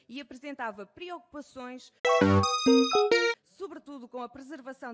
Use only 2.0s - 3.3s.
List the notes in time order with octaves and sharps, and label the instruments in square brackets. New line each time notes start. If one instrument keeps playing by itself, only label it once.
[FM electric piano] B4 G5 C#6 [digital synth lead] E5
[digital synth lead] G2
D#6
[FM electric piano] C4 A#4
G#4 F#5 E6
[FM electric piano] F4 [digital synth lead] A#4